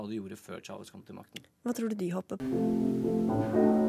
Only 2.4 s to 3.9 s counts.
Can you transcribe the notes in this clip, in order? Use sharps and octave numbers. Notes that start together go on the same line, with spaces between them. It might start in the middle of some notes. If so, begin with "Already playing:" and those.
Already playing: C3
F3 A3
C3
F3 A3
A2
A3 D#4 F#4